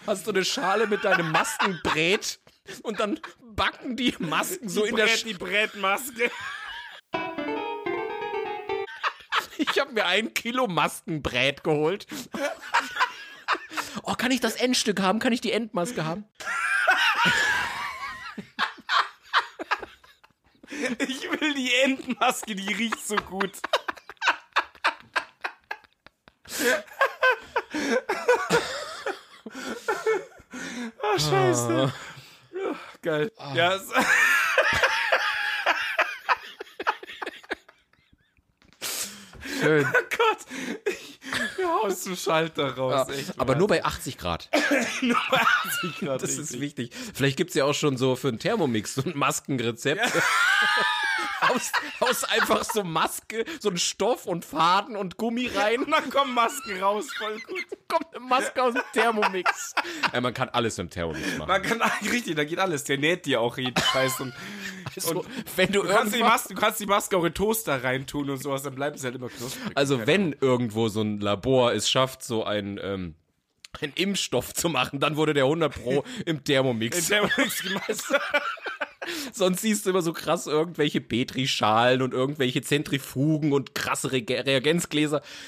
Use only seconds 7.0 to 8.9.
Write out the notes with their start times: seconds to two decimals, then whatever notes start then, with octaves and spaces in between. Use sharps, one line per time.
7.14 E4 F#4
7.38 D4 E4
7.48 A4
7.56 G#4 A#4
7.86 F4 G4
7.93 A#4
7.97 G4 A4
8.10 G#4 A#4
8.21 G#4 A#4
8.34 G4 A4
8.45 F#4 G#4
8.69 G4 A4